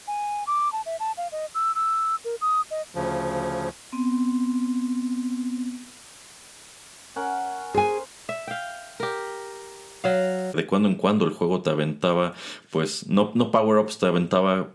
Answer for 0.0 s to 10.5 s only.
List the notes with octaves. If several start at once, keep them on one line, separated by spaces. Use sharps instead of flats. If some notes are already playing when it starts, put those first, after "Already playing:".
G#5
D6
A5
E5
A5
F5
D#5
E6
E6
A#4
D#6
D#5
D2 C#3 F3
B3 C4
C#4 A#4 F#5
G#4 C5 G#5
E5
F5 G5
G4 A#4
F#3 F5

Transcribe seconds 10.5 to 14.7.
de cuando en cuando el juego te aventaba, pues no, no power-ups, te aventaba